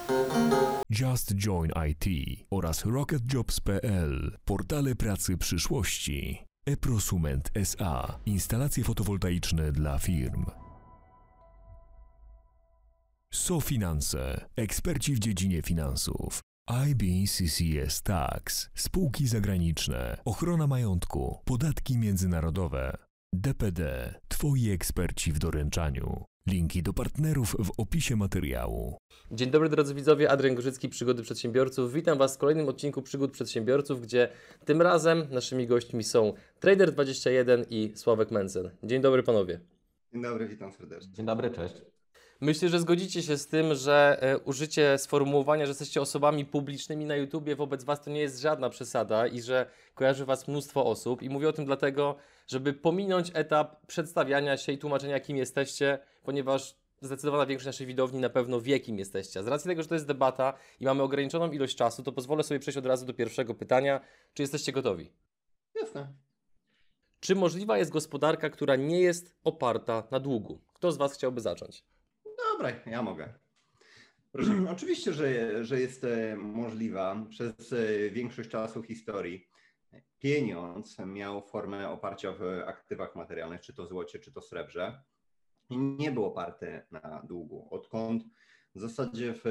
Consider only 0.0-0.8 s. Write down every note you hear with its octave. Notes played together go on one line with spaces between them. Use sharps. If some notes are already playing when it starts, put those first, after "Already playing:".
Already playing: F4
C3
D#3 A#3
C3 G#4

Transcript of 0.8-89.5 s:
Just Join IT oraz RocketJobs.pl, portale pracy przyszłości. eProsument SA, instalacje fotowoltaiczne dla firm. SoFinanse, eksperci w dziedzinie finansów. IBCCS Tax, spółki zagraniczne, ochrona majątku, podatki międzynarodowe. DPD, Twoi eksperci w doręczaniu. Linki do partnerów w opisie materiału. Dzień dobry drodzy widzowie, Adrian Gorzycki, Przygody Przedsiębiorców. Witam Was w kolejnym odcinku Przygód Przedsiębiorców, gdzie tym razem naszymi gośćmi są Trader21 i Sławek Mencen. Dzień dobry panowie. Dzień dobry, witam serdecznie. Dzień dobry, cześć. Myślę, że zgodzicie się z tym, że e, użycie sformułowania, że jesteście osobami publicznymi na YouTubie wobec Was to nie jest żadna przesada i że kojarzy Was mnóstwo osób. I mówię o tym dlatego, żeby pominąć etap przedstawiania się i tłumaczenia, kim jesteście, ponieważ zdecydowana większość naszej widowni na pewno wie, kim jesteście. A z racji tego, że to jest debata i mamy ograniczoną ilość czasu, to pozwolę sobie przejść od razu do pierwszego pytania. Czy jesteście gotowi? Jasne. Czy możliwa jest gospodarka, która nie jest oparta na długu? Kto z Was chciałby zacząć? Dobra, ja mogę. Proszę, oczywiście, że, że jest e, możliwa przez e, większość czasu historii. Pieniądz miał formę oparcia w aktywach materialnych, czy to złocie, czy to srebrze. Nie był oparty na długu. Odkąd w zasadzie